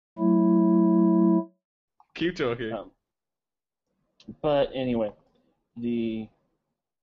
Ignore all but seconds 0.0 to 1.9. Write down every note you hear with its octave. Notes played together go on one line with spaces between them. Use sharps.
F#3 A3 E4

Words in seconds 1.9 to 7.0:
Keep talking. Um, but anyway, the